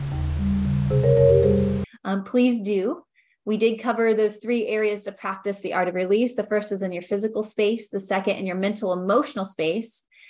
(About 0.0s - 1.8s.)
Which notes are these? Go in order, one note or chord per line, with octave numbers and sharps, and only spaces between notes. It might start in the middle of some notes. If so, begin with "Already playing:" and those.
Already playing: C#3
D#2
G3
C#3
C3 G#4 C5
A#4 C#5
F2 A#4 C#5
G4 A#4
G3 G#4 C5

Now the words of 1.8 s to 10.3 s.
Um, please do. We did cover those three areas to practice the art of release. The first was in your physical space, the second in your mental emotional space.